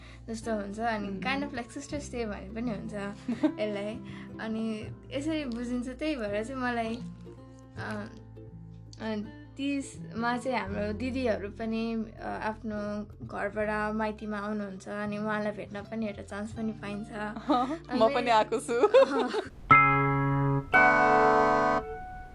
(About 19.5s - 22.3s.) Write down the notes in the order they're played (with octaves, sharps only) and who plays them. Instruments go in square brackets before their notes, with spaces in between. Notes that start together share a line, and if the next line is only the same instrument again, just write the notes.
[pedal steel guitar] C#3 G#4 D#6 [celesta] E6 C7
[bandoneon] D3 A3 B3 [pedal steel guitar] A4 [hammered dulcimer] F#5